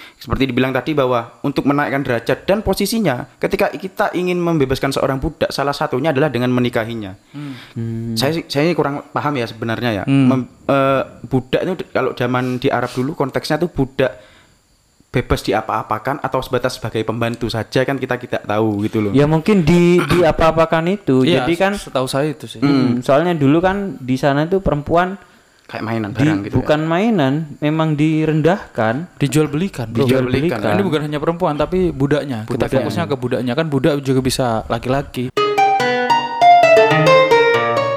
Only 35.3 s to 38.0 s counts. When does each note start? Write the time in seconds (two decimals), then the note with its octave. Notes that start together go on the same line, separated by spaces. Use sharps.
35.37 G#4
35.58 G5
35.80 B3
36.10 A#5
36.41 F5
36.63 E5
36.77 A4
36.91 D#3
37.06 C5
37.31 A#4
37.54 A#2
37.77 C#5